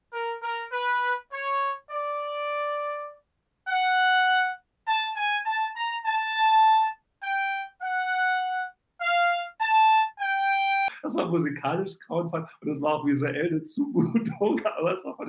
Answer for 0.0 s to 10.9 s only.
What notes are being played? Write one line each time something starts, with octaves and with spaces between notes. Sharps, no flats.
A#4
A#4
B4
C#5
D5
F#5
A5
G#5
A5
A#5
A5
G5
F#5
F5
A5
G5